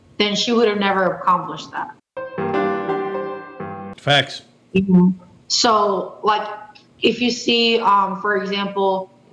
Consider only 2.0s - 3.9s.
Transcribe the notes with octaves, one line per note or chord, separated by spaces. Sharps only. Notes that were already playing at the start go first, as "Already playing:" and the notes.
C5
G2 G3 A#3
G3 D4 F5 G5 C6 F#6
G3 D4 G4 C6
C5
G2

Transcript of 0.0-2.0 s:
then she would have never accomplished that.